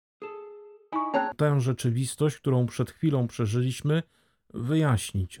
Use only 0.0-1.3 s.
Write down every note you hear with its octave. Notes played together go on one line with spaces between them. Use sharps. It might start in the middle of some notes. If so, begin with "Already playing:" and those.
G#4 A4
D#4 E4 G#5 B5 C#6
A#3 C4 C#4 G#4 C#5 A5 A#5 F#6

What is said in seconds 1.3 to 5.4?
tę rzeczywistość, którą przed chwilą przeżyliśmy, wyjaśnić,